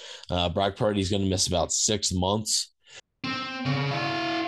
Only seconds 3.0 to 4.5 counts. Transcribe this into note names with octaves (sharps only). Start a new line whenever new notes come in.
C4
C#3
E4 F5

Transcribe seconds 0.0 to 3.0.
Uh, Brock Purdy's going to miss about six months.